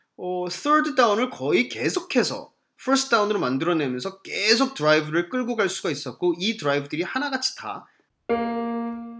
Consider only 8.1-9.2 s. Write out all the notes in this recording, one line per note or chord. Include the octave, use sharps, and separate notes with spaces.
A#3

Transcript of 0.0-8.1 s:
어, third down을 거의 계속해서 first down으로 만들어내면서 계속 드라이브를 끌고 갈 수가 있었고 이 드라이브들이 하나같이 다